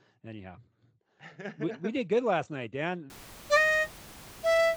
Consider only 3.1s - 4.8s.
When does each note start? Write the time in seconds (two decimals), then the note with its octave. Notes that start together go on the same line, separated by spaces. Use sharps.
3.50 D5
3.56 D#5
4.43 E5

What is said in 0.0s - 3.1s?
anyhow. We, we did good last night, Dan.